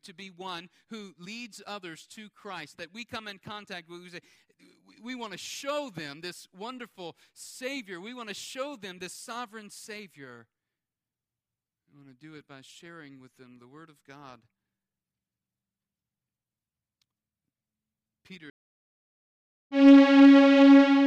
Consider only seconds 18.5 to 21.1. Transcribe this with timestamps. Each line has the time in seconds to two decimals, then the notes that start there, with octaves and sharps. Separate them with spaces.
19.71 C#4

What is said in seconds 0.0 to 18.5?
to be one who leads others to Christ. That we come in contact with, we say, we want to show them this wonderful Savior. We want to show them this sovereign Savior. We want to do it by sharing with them the Word of God. Peter